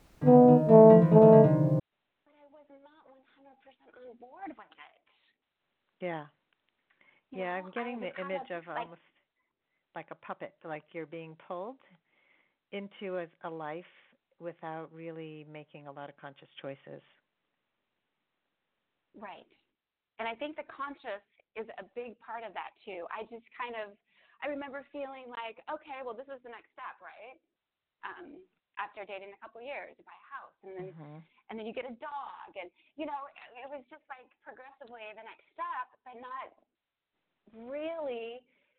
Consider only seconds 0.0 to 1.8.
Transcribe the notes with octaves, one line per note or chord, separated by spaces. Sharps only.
D3 D#3 B3
D#3
E3 A3
F3
E3
D#3 A3
D#3
D3
C3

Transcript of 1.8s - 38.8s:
but I was not 100% on board with it. Yeah. You yeah, know, I'm getting I the image of of like- almost like a puppet, like you're being pulled into a, a life without really making a lot of conscious choices. Right. And I think the conscious is a big part of that too. I just kind of I remember feeling like, okay, well this is the next step, right? Um, after dating a couple of years, you buy a house and then hmm and then you get a dog and you know, it was just like progressively the next step, but not really